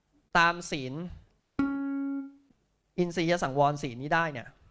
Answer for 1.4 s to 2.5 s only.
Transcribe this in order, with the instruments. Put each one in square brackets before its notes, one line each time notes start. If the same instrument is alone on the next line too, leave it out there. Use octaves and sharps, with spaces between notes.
[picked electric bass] C#4